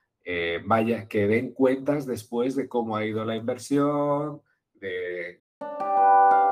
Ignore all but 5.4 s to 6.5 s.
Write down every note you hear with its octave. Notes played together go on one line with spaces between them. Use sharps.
D4
G4
B4
F5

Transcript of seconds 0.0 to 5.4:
eh, vaya, que den cuentas después de cómo ha ido la inversión, de